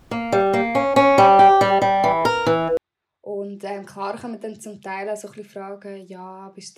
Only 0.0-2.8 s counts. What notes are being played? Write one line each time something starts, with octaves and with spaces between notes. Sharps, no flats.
A#3
G3
A#3
C#4
C#4
G3
G4
G3
G3
E3
A#4
E3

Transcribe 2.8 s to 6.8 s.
Und ähm, klar kann man dann zum Teil auch so ein bisschen fragen, ja, bist